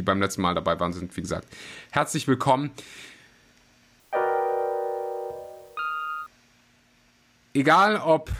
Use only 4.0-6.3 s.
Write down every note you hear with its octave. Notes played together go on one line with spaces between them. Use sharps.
F#4 A#4 B4 D5 D#5 G5
D#6 F6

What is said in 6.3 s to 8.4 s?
egal ob,